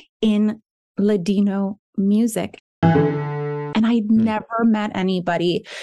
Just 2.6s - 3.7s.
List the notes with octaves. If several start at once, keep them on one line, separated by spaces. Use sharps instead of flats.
E3
D3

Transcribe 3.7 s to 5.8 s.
And I'd mm. never met anybody